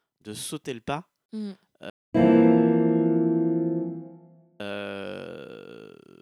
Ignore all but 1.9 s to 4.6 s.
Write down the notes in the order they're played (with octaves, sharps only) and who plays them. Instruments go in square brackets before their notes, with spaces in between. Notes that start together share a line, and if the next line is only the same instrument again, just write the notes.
[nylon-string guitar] E3 F3 A#3 C4 E4